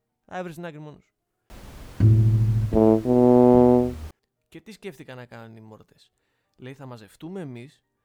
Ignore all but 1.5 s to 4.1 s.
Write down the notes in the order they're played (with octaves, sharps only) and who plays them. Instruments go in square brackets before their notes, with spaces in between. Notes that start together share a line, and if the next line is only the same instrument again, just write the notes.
[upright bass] E1 A2
[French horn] A2 [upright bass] E4
[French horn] B2
[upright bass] D#2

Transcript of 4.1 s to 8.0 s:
Και τι σκέφτηκαν να κάνουν οι μόρτες. Λέει, θα μαζευτούμε εμείς